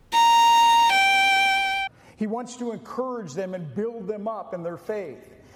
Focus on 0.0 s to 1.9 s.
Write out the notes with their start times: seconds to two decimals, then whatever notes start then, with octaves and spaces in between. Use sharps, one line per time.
0.14 A#5
0.93 G5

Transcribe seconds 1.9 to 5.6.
He wants to encourage them and build them up in their faith.